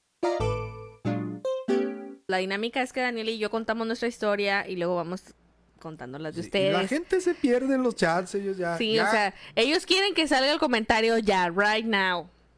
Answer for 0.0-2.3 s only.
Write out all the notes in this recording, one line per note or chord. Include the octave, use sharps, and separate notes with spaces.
E4 F4 D5 D#5 F5 A#5
G#1 A2 A4 B4 D6 D7
A#2 F#3 G#3 D4 F4
C5
A3 B3 C#4 G4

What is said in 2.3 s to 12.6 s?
La dinámica es que Daniel y yo contamos nuestra historia y luego vamos contando las de Sí, ustedes. La gente se pierde en los chats, ellos ya. Sí, ya- o sea, ellos quieren que salga el comentario ya, right now.